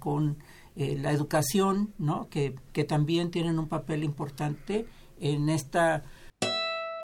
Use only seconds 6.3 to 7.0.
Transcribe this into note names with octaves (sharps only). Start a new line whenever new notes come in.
E5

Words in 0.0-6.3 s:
con eh, la educación, ¿no? Que, que también tienen un papel importante en esta